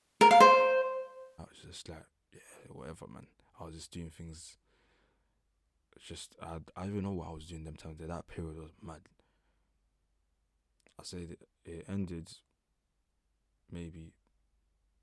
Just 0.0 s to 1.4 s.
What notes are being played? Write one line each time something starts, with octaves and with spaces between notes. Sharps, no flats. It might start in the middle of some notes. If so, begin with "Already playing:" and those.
A#4
F5
C5